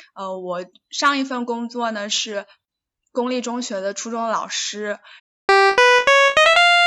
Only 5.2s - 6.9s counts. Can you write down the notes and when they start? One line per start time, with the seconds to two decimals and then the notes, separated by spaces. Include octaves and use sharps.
5.49 G4
5.78 B4
6.07 C#5
6.37 D#5
6.46 E5
6.56 F5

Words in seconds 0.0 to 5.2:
呃，我上一份工作呢是公立中学的初中老师。